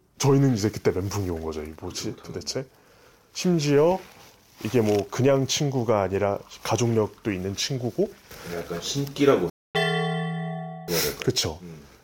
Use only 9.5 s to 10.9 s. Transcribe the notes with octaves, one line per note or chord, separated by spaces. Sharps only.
E3 G#4 E5 F#5 A6